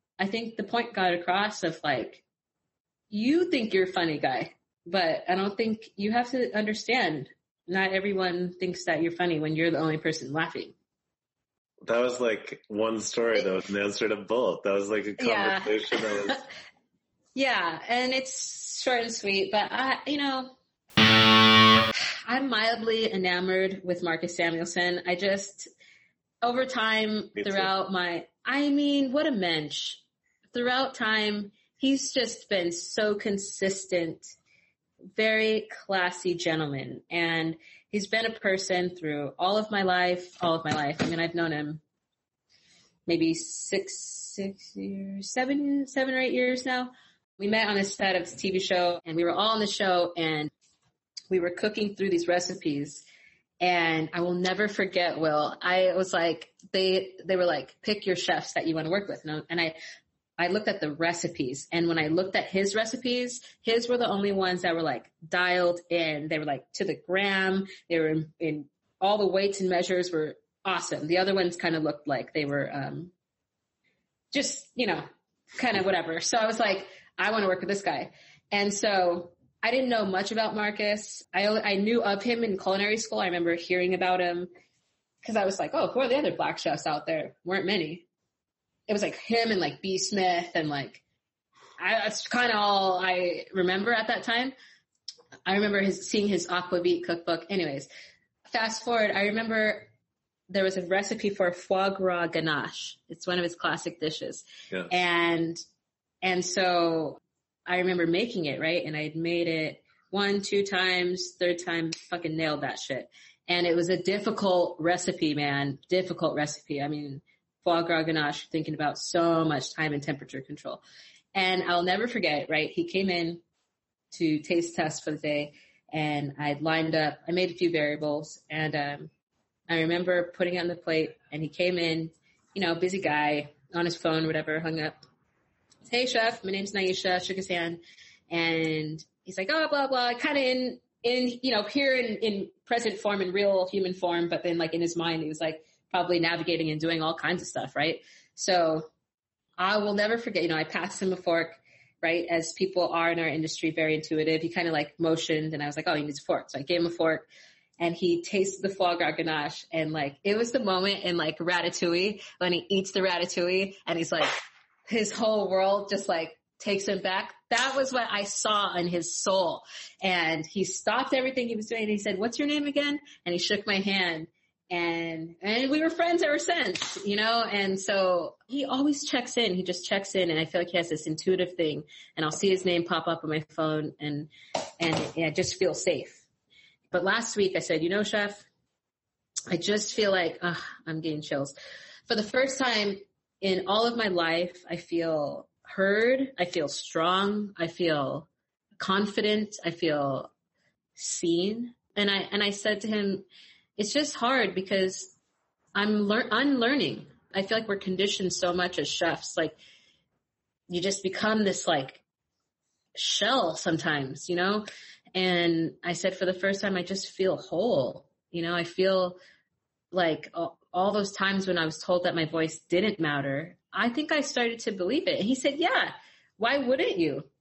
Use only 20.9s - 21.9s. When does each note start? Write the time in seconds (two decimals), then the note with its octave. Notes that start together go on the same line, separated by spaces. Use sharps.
20.98 A2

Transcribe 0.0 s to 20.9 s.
I think the point got across of like, you think you're a funny guy, but I don't think you have to understand. Not everyone thinks that you're funny when you're the only person laughing. That was like one story that was an answer to both. That was like a conversation yeah. that was. yeah, and it's short and sweet, but I, you know,